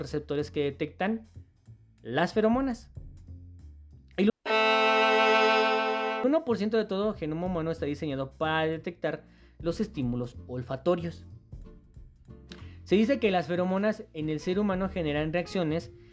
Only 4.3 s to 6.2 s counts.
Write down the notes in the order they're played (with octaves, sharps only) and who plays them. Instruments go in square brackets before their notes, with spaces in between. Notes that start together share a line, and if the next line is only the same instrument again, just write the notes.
[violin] A3 C4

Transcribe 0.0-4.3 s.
receptores que detectan las feromonas. El